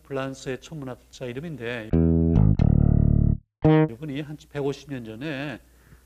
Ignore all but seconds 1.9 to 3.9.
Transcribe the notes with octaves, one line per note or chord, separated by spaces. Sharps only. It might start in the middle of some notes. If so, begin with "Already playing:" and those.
E2
G#1
D1
D#3